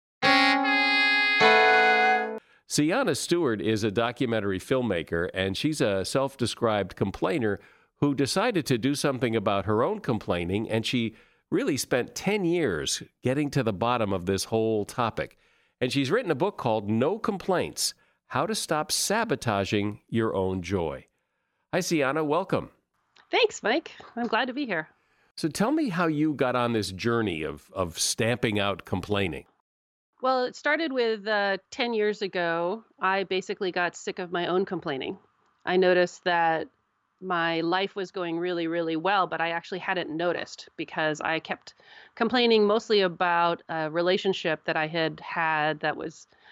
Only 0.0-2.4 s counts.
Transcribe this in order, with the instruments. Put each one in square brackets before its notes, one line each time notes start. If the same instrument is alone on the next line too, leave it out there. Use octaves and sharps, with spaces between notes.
[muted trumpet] G#3 [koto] C4 C#4
[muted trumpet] G#4
[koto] A3 B4 D#5 [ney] F#5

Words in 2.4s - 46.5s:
Sienna Stewart is a documentary filmmaker, and she's a self described complainer who decided to do something about her own complaining, and she really spent 10 years getting to the bottom of this whole topic. And she's written a book called No Complaints How to Stop Sabotaging Your Own Joy. Hi, Sienna. Welcome. Thanks, Mike. I'm glad to be here. So tell me how you got on this journey of, of stamping out complaining. Well, it started with uh, 10 years ago. I basically got sick of my own complaining. I noticed that my life was going really, really well, but I actually hadn't noticed because I kept complaining mostly about a relationship that I had had that was